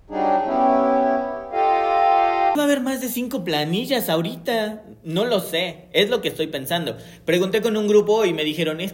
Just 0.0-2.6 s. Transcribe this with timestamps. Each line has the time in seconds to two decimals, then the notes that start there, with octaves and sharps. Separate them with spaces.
0.10 F#3 G3 D4 D#4 G#4
0.45 B3 C#4 E4 G4
1.53 F4 G4 A4 D#5 F5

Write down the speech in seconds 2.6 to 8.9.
va a haber más de cinco planillas ahorita. No lo sé, es lo que estoy pensando. Pregunté con un grupo y me dijeron, es